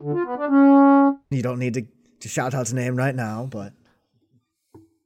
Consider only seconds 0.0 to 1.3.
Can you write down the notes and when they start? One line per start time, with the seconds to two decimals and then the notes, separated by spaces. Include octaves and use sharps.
0.01 D3
0.13 F4
0.25 B3
0.37 D4
0.49 C#4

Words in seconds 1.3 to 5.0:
You don't need to, to shout out a name right now, but